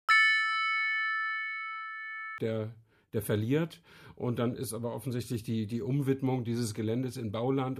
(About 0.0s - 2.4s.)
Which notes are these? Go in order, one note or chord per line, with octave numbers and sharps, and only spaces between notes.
E6 A6 C#7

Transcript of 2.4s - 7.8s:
der der verliert. Und dann ist aber offensichtlich die, die Umwidmung dieses Geländes in Bauland